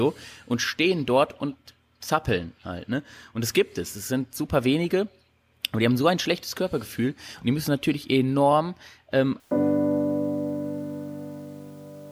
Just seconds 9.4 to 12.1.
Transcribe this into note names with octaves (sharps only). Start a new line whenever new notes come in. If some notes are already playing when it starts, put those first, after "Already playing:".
G2 D3 B3 D4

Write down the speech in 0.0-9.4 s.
so und stehen dort und zappeln halt, ne? Und es gibt es. Es sind super wenige aber die haben so ein schlechtes Körpergefühl und die müssen natürlich enorm ähm,